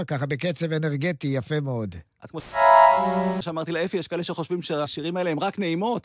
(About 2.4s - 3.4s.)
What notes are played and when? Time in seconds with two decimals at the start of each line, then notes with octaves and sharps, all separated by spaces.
2.54 C#5 E5 F5 G#5 A#5 B5
2.93 F#3 G3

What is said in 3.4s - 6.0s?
שאמרתי לאפי, יש כאלה שחושבים שהשירים האלה הם רק נעימות,